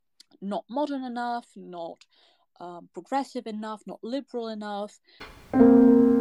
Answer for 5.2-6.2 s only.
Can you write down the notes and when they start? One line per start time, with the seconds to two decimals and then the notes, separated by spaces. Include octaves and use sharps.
5.53 C4
5.60 A#3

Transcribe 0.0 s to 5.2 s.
not modern enough, not um, progressive enough, not liberal enough.